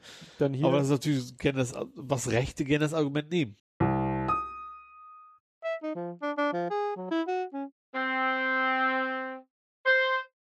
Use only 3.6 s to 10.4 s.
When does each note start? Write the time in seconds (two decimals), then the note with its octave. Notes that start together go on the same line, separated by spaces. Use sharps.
3.80 C2
4.28 D#6
5.64 E5
5.83 D#4
5.95 F3
6.22 D4
6.37 D4
6.53 F3
6.70 G#4
6.96 F#3
7.11 E4
7.28 F#4
7.53 C#4
7.94 C4
9.85 C5